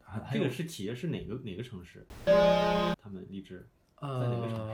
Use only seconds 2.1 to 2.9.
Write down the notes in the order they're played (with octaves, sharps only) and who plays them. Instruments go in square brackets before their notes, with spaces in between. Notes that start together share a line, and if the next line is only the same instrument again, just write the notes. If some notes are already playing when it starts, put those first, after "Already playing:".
[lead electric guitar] F3 [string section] G#3 [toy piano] D5